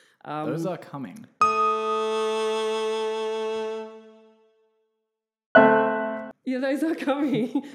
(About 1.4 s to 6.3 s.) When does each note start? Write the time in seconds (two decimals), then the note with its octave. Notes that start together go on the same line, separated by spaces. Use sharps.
1.41 A3 D#6
5.55 A3 C4 E5 F#6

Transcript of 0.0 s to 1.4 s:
um, those are coming.